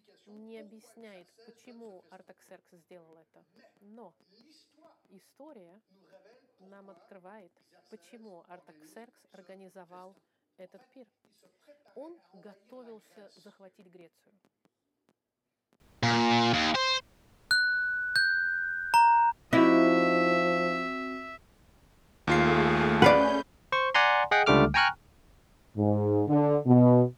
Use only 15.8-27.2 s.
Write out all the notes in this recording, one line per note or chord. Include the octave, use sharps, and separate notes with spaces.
A#2
D#2
C5
F#6
G6
A#5
F3 C4 D#4 E4 F#4 E5
D#2 A3 F4 G#4 C7
C#4 B4 D5 F5 F#5 G6
C5 C#6
D5 F#5 G#5 A#5 C6
G#4 D#5 F#5 G5
C#2 D3 G3 A3 D6 F6
G5 G#5 A#5 C#6 F6 F#6
G#2
D3
B2